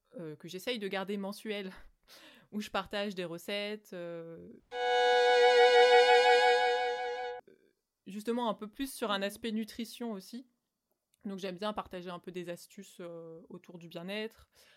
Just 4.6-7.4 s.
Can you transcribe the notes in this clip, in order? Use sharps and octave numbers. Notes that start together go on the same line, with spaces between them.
B4 F#5 G#5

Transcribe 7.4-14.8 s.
justement un peu plus sur un aspect nutrition aussi. Donc j'aime bien partager un peu des astuces euh, autour du bien-être